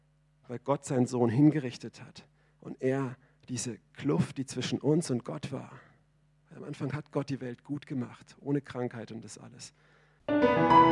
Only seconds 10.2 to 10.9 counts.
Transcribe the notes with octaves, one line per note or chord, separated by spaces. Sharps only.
D4
B3
E3
E3 B5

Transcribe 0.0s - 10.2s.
weil Gott seinen Sohn hingerichtet hat und er diese Kluft, die zwischen uns und Gott war. Am Anfang hat Gott die Welt gut gemacht, ohne Krankheit und das alles.